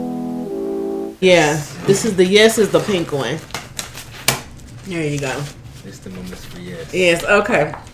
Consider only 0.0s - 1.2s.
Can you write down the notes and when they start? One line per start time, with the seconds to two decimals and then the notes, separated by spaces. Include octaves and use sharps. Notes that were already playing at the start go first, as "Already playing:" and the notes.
Already playing: E3 G#3 B3
0.47 F#3 A3 C#4 E4 G4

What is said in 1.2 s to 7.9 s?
Yeah. This is the yes is the pink one. There you go. This the moment for yes. Yes, okay.